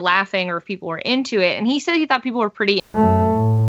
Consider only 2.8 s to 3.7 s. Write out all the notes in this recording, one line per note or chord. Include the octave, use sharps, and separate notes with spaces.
F#2 A3
A2